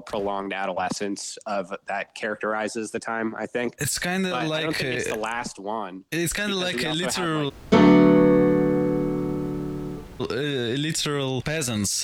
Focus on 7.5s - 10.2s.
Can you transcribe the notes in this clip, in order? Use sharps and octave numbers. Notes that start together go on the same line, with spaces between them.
D3 F#3 A3 B3